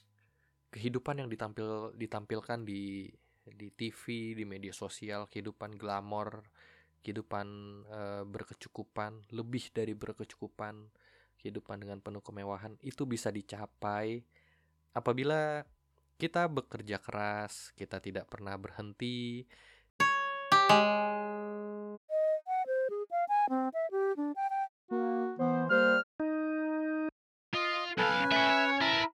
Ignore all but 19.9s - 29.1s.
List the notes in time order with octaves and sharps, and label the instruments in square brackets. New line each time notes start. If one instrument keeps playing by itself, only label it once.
[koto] C#5
G4
G#3
[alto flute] D#5
F#5
C5
G#4
F5
G#5
C4
E5
G4
D4
G5
G5
[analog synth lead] A#3 [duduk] F#4
[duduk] E3 [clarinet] B3 [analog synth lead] C5
[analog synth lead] G3 [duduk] A#3 [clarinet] C5 [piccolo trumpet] F6
[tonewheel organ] D#4
[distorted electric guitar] F4 [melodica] D#5
[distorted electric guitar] B1 F5 [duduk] A4 [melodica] B4 G#5
[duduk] C#4
[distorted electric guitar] A3 C#5 [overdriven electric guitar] E5
[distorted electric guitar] C#5
[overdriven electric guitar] E4 [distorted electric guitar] A#4 B4 [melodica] A5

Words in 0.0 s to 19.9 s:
Kehidupan yang ditampil ditampilkan di di TV, di media sosial, kehidupan glamor, kehidupan e, berkecukupan, lebih dari berkecukupan, kehidupan dengan penuh kemewahan itu bisa dicapai apabila kita bekerja keras, kita tidak pernah berhenti,